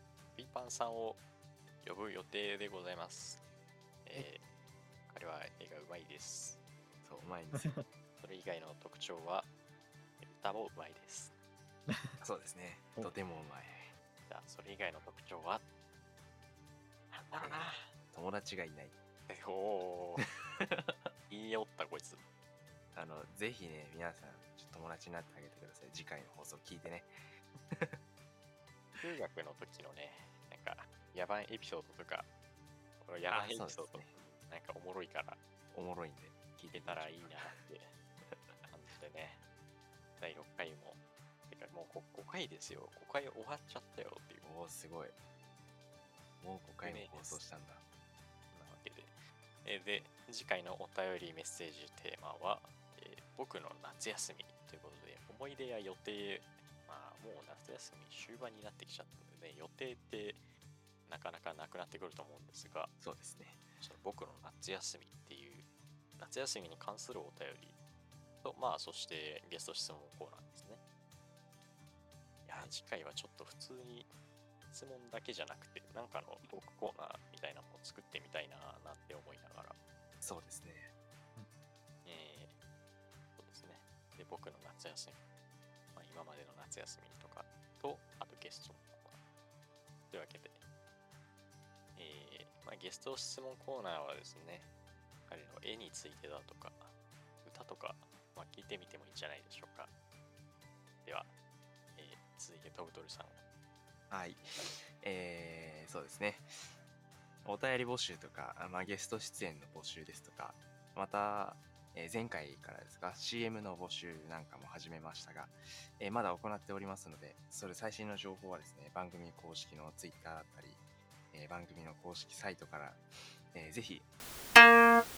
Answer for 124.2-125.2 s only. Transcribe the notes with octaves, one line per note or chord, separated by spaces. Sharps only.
A#3